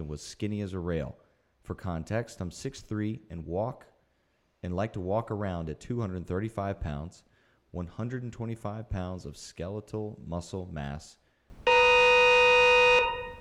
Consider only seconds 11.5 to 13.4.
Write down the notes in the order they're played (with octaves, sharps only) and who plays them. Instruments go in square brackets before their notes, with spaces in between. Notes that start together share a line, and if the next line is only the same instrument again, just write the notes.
[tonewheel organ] B4 A#5 D#6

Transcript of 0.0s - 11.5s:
and was skinny as a rail. For context, I'm 6'3 and walk and like to walk around at 235 pounds, 125 pounds of skeletal muscle mass